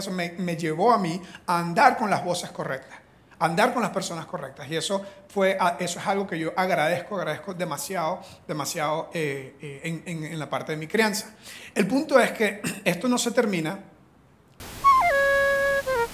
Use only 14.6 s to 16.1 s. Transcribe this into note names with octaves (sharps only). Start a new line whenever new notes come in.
C#6
C6
F5
C#5
C5
A#4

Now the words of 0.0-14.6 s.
de eso me, llevó a mí a andar con las voces correctas, andar con las personas correctas. Y eso, fue, eso es algo que yo agradezco, agradezco demasiado, demasiado eh, eh, en, en, en la parte de mi crianza. El punto es que esto no se termina,